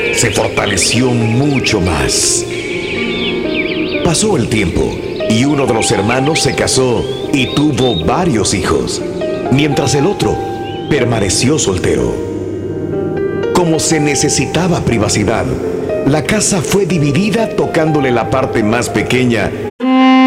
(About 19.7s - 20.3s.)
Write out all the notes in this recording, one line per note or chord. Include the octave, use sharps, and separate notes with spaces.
C4